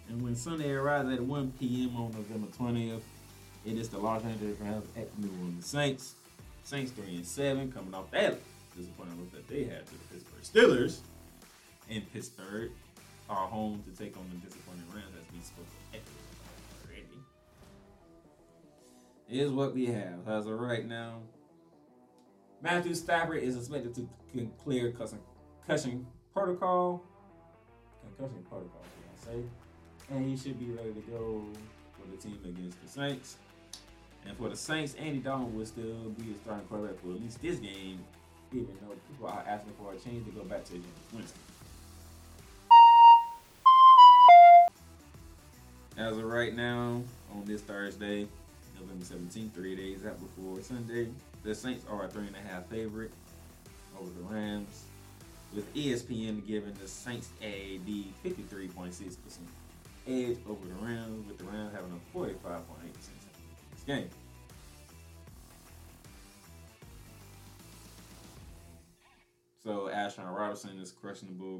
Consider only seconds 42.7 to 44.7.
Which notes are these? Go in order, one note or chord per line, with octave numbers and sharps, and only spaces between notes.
A#5
C6
B5
F5